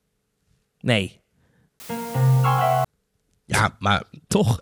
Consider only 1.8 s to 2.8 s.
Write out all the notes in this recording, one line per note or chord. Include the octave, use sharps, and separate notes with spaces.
A#3
C3
G5 G#5 C6 C#6 E6 F6
E5 F#5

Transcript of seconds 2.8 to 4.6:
ja, maar toch?